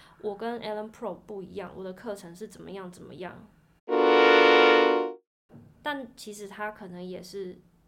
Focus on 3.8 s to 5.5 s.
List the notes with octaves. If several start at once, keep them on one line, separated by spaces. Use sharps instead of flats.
B3 D4 F4 F#4 A4 A#4